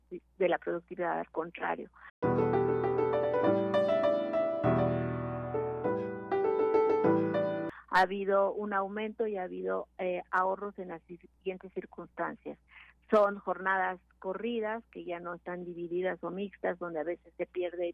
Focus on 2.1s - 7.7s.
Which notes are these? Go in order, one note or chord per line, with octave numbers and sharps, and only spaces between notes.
E2 B2 G3 B4
A4
G4
A4
G4
A4
D5
D5
B4
A2 G3 D5
D5
E5
D5
E5
E2 B2 G3 E5
D5
A4
A2 G3 B4
G4
A4
A4
A4
A4
A2 E3 G3 B4
D5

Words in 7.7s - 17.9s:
ha habido un aumento y ha habido eh, ahorros en las siguientes circunstancias. Son jornadas corridas que ya no están divididas o mixtas, donde a veces se pierde